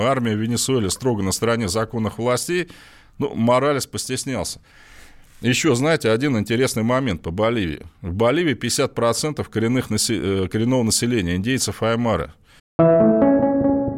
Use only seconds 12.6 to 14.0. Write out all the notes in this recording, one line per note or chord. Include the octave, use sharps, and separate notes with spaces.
E3 E5
A3
C#4
C#4
C#4